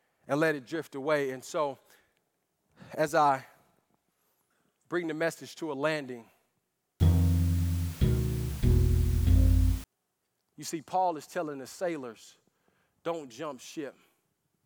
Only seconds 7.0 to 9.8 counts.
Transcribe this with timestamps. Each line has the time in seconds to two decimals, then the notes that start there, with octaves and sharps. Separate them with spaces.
7.01 F2 D#3 E3
8.01 C#2 B2 D#3
8.63 D#1 G#1 E2 B2
9.27 G#1 F2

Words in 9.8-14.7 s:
you see, Paul is telling the sailors, Don't jump ship.